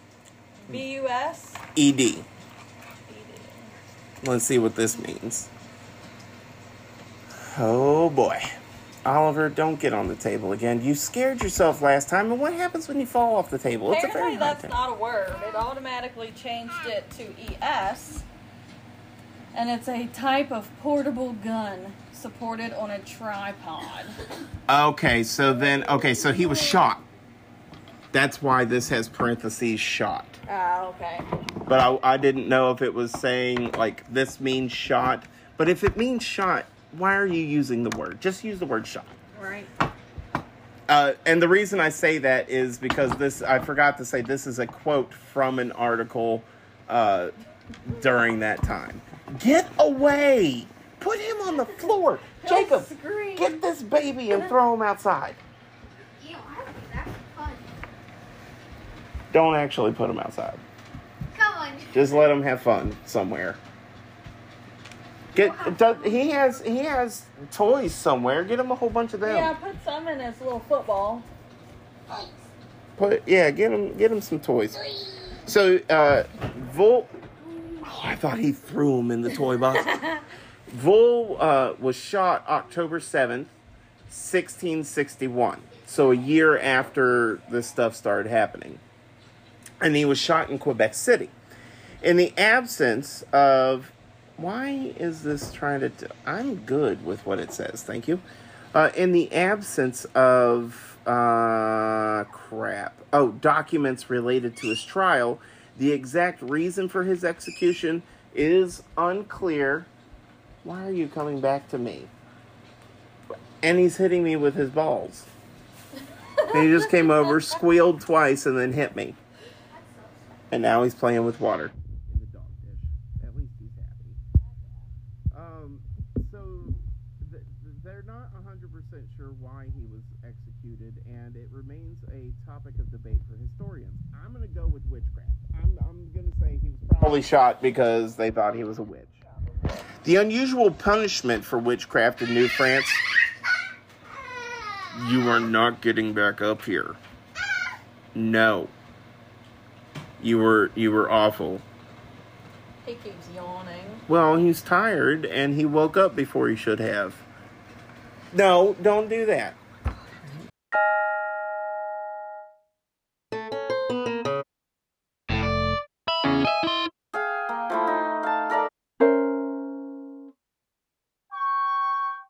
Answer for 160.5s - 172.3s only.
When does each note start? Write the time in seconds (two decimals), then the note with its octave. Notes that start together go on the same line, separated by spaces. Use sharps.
160.72 D#5 G#5 F6 A#6
163.32 A3
163.52 C#4
163.70 C5
163.90 B3
164.06 A#3
164.25 C#3
165.30 F1 A2 A3
165.43 D5
166.08 E5 B5
166.24 E2 C#3 C#4
166.45 D#5 E5 G#5
166.63 E4 C6
167.14 G#4 F5 G5
167.49 A#3
167.70 F3 A3 E4
167.87 D#4
168.23 F5 A5
168.50 A4 A#4 D5 E5
169.00 C#4 A#4 C5 E5
171.33 G5 C#6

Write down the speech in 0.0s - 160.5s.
B U S. E D. Let's see what this means. Oh boy. Oliver, don't get on the table again. You scared yourself last time, and what happens when you fall off the table? It's a very Apparently, that's thing. not a word. It automatically changed it to ES. And it's a type of portable gun supported on a tripod. Okay, so then, okay, so he was shot. That's why this has parentheses shot. Ah, okay. But I, I didn't know if it was saying, like, this means shot. But if it means shot, why are you using the word? Just use the word shot. Right. Uh, and the reason I say that is because this, I forgot to say, this is a quote from an article uh, during that time. Get away! Put him on the floor! Jacob, scream. get this baby and throw him outside. You I have that's fun. Don't actually put him outside. Come on. Just let him have fun somewhere. Get does, he has he has toys somewhere. Get him a whole bunch of them. Yeah, put some in his little football. Put yeah, get him get him some toys. So uh Vol oh, I thought he threw him in the toy box. Vol uh, was shot October 7th, 1661. So a year after this stuff started happening. And he was shot in Quebec City. In the absence of why is this trying to t- I'm good with what it says. Thank you. Uh, in the absence of uh, crap. Oh, documents related to his trial, the exact reason for his execution is unclear. Why are you coming back to me? And he's hitting me with his balls. And he just came over, squealed twice, and then hit me. And now he's playing with water in the dog dish. At least he's happy. Um, so th- they're not 100% sure why he was executed, and it remains a topic of debate for historians. I'm going to go with witchcraft. I'm, I'm going to say he was probably shot because they thought he was a witch. The unusual punishment for witchcraft in New France. You are not getting back up here. No. You were you were awful. He keeps yawning. Well, he's tired and he woke up before he should have. No, don't do that.